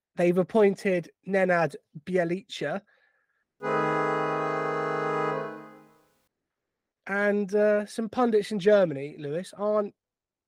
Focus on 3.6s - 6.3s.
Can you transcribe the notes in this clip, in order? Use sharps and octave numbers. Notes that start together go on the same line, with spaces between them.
D#3 A3 C4 G#4 B4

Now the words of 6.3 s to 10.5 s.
and uh, some pundits in Germany, Lewis, aren't